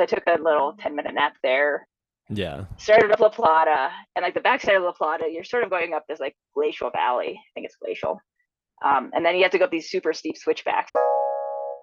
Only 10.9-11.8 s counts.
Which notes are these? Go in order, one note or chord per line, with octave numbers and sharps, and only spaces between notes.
B4 C#5 D#5 F5 G#5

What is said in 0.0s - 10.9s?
So I took a little 10 minute nap there. Yeah. Started up La Plata and like the backside of La Plata, you're sort of going up this like glacial valley. I think it's glacial. Um, and then you have to go up these super steep switchbacks.